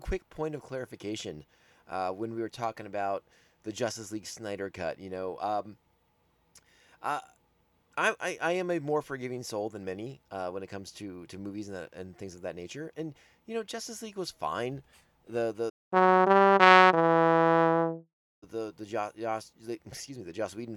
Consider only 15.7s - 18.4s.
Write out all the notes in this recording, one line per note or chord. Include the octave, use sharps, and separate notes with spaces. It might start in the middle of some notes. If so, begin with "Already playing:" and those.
F#3
G3
F#3
E3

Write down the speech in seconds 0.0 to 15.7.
quick point of clarification uh, when we were talking about the Justice League Snyder cut. You know, um, uh, I, I, I am a more forgiving soul than many uh, when it comes to, to movies and, and things of that nature. And you know, Justice League was fine. The the